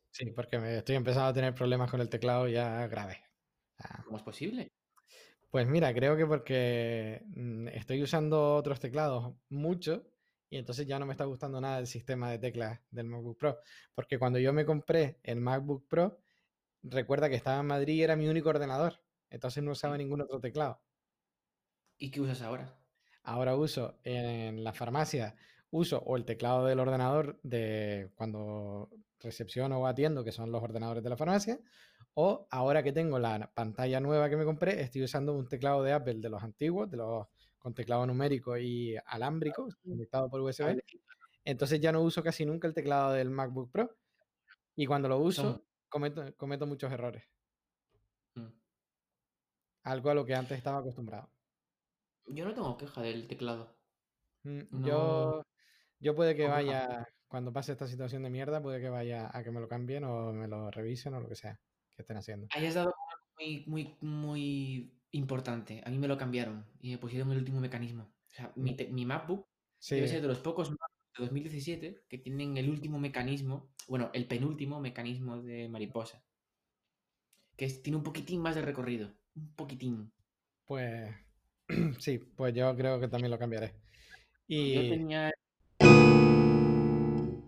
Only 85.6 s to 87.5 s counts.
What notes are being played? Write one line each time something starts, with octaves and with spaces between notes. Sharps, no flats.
D2 A#2 B4 D#6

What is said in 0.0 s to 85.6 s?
Sí, porque me estoy empezando a tener problemas con el teclado ya grave. ¿Cómo es posible? Pues mira, creo que porque mm, estoy usando otros teclados mucho y entonces ya no me está gustando nada el sistema de teclas del MacBook Pro. Porque cuando yo me compré el MacBook Pro, recuerda que estaba en Madrid y era mi único ordenador. Entonces no usaba ningún otro teclado. ¿Y qué usas ahora? Ahora uso en la farmacia, uso o el teclado del ordenador de cuando recepciono o atiendo, que son los ordenadores de la farmacia, o ahora que tengo la pantalla nueva que me compré, estoy usando un teclado de Apple de los antiguos, de los con teclado numérico y alámbrico, conectado por USB. Entonces ya no uso casi nunca el teclado del MacBook Pro. Y cuando lo uso, cometo, cometo muchos errores. Algo a lo que antes estaba acostumbrado. Yo no tengo queja del teclado. Mm, yo, yo puede que vaya, cuando pase esta situación de mierda, puede que vaya a que me lo cambien o me lo revisen o lo que sea que estén haciendo. Hayas dado muy, muy, muy importante. A mí me lo cambiaron y me pusieron el último mecanismo. O sea, mi, mm. MacBook debe ser de los pocos de 2017 que tienen el último mecanismo, bueno, el penúltimo mecanismo de mariposa. Que tiene un poquitín más de recorrido. Un poquitín. Pues sí, pues yo creo que también lo cambiaré. Y... Yo tenía.